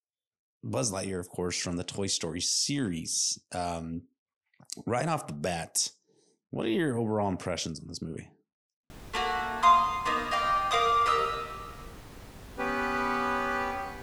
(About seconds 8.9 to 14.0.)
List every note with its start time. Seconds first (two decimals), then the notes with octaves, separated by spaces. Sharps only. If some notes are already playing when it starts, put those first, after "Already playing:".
9.14 A3 A#3 F#4
9.63 F5 A#5 C6 D#6
10.05 A#3 B3 D#4
10.31 D#5 F5 G5 D6
10.71 A#4 F5 D6 D#6
11.06 G4 A#4 D#5 E6
12.58 B3 C#4 G4 B4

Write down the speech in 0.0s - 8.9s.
Buzz Lightyear, of course, from the Toy Story series. Um, right off the bat, what are your overall impressions on this movie?